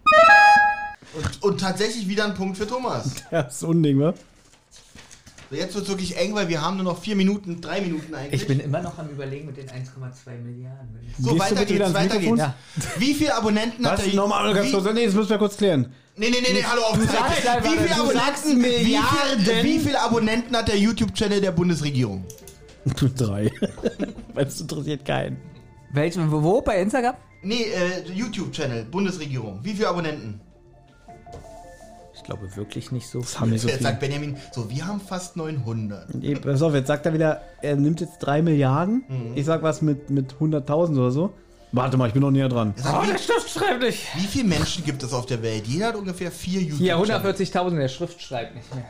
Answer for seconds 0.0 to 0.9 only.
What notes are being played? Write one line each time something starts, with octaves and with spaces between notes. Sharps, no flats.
D#6
D#5
E5
E6
G#5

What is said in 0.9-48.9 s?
Und, und tatsächlich wieder ein Punkt für Thomas. Das ist Unding, wa? So, jetzt wird es wirklich eng, weil wir haben nur noch vier Minuten, drei Minuten eigentlich. Ich bin immer noch am überlegen mit den 1,2 Milliarden. So, weiter geht's, weiter geht's. Wie viele Abonnenten hat Was? der Nochmal ganz kurz. Nee, das müssen wir kurz klären. Nee, nee, nee, nee, hallo auf. einfach, wie viele Abonnenten, wie Milliarden. wie viele Abonnenten hat der YouTube-Channel der Bundesregierung? Drei. Weil es interessiert keinen. Welchen, wo, wo? Bei Instagram? Nee, äh, YouTube-Channel, Bundesregierung. Wie viele Abonnenten? Ich glaube wirklich nicht so. Das haben so Jetzt viel. sagt Benjamin, so, wir haben fast 900. Nee, pass auf, jetzt sagt er wieder, er nimmt jetzt drei Milliarden. Mhm. Ich sag was mit, mit 100.000 oder so. Warte mal, ich bin noch näher dran. Sagt, Oh, der Stift schreibt nicht. wie, wie viele Menschen gibt es auf der Welt? Jeder hat ungefähr vier Hier, YouTube-Channel. 140.000, der Schrift schreibt nicht mehr.